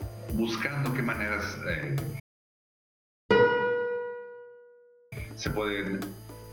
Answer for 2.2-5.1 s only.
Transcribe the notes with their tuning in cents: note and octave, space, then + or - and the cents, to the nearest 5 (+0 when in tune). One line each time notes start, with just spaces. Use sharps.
B4 -35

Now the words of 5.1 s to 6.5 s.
se pueden